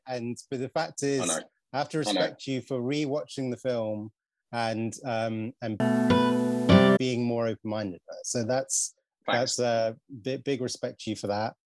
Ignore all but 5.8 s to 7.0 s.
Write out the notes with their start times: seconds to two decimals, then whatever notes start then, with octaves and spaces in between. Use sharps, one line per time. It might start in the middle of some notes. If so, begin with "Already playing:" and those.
Already playing: B2 A3
6.10 B4
6.69 C3 G3 D5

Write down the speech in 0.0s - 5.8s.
and but the fact is, know I have to respect you for rewatching the film and um, and